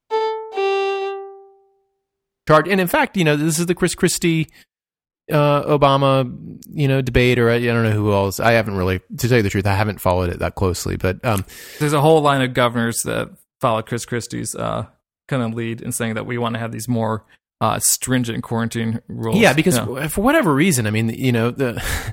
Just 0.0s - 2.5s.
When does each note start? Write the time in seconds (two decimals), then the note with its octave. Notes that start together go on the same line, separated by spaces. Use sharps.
0.11 A4
0.54 G4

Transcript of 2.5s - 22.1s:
charge, and in fact, you know, this is the Chris Christie. Uh, Obama, you know, debate, or I, I don't know who else. I haven't really, to tell you the truth, I haven't followed it that closely. But um, There's a whole line of governors that follow Chris Christie's uh, kind of lead in saying that we want to have these more uh, stringent quarantine rules. Yeah, because Yeah. for whatever reason, I mean, you know, the,